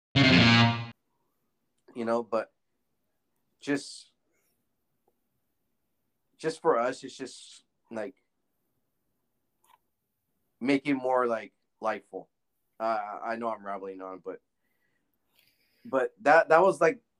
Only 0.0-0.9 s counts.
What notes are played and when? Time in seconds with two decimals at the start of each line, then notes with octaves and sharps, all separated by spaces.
0.16 C#3
0.23 C3
0.31 F2
0.38 A#2